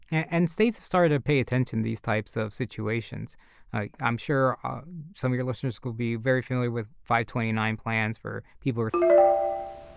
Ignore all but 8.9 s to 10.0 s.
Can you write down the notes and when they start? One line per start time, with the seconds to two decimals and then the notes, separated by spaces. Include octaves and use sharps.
8.94 F4
9.02 E5
9.10 D5
9.18 G5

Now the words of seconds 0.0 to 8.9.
And, states have started to pay attention to these types of situations. Uh, I'm sure uh, some of your listeners will be very familiar with 529 plans for people who are